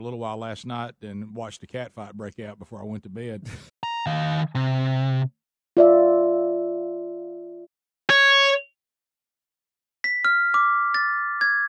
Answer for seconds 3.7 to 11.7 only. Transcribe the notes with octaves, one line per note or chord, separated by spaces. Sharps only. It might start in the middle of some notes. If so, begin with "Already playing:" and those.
A#5
D#3 F5
C3
F4 D5 E5
C#5
B6
F6
D6
A6
G#6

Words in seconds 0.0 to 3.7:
a little while last night and watched a cat fight break out before I went to bed,